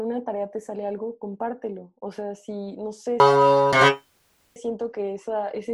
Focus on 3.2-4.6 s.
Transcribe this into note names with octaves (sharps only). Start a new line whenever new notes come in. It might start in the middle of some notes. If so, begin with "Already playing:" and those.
Already playing: C#3
C3
C#3